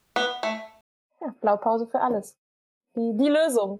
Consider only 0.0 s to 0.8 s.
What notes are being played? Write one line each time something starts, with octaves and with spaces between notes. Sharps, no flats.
B3
A3